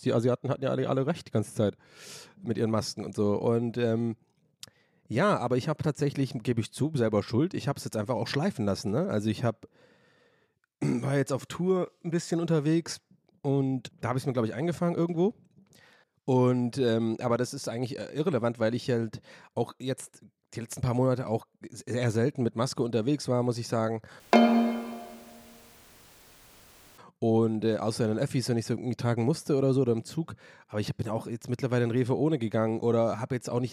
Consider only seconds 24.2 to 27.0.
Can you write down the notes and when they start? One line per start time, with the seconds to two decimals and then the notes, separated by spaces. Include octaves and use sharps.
24.33 A#3 D#5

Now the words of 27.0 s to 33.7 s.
Und äh, außer in den Öffis, wenn ich so irgendwie tragen musste oder so oder im Zug. Aber ich bin auch jetzt mittlerweile in Rewe ohne gegangen oder habe jetzt auch nicht